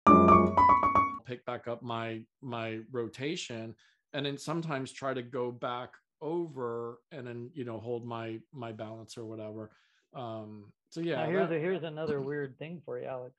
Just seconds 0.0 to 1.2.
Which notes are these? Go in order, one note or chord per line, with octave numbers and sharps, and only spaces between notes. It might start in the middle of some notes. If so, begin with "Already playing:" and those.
F#2 F3 G#3 D6
D6
C#6
B5
C#6
C#6
C#6